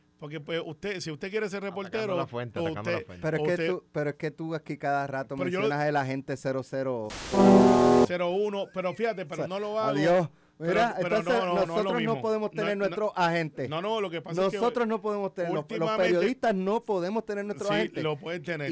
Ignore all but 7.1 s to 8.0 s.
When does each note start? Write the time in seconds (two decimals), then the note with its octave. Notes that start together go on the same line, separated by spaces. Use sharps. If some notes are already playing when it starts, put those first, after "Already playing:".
7.33 E2 B2 G3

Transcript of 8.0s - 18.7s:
01, pero fíjate, pero O sea, no lo hago. Adiós. Mira, pero entonces no, no, nosotros no, podemos tener nuestros agentes. No, no, lo que pasa es que Nosotros no podemos tener, los, los periodistas no podemos tener nuestros Sí, agentes. lo pueden tener.